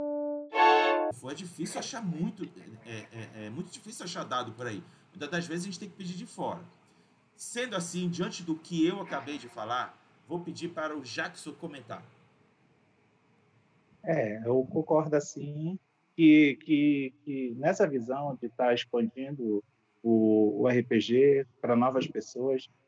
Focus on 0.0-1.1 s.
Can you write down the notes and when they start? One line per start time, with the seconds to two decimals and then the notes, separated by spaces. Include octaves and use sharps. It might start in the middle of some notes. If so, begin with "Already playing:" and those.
Already playing: D4
0.54 D#4 F4 A4 C#5 F#5 A5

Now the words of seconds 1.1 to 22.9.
for, é difícil achar muito, é, é, é muito difícil achar dado por aí. Muitas das vezes a gente tem que pedir de fora. Sendo assim, diante do que eu acabei de falar, vou pedir para o Jackson comentar. É, eu concordo assim que, que, que nessa visão de estar expandindo o, o RPG para novas pessoas,